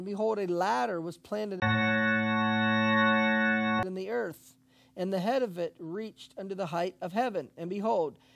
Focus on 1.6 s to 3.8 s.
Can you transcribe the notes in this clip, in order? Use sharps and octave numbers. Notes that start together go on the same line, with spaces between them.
A2 C#5 F#5 A5 A#6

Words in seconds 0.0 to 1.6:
behold, a ladder was planted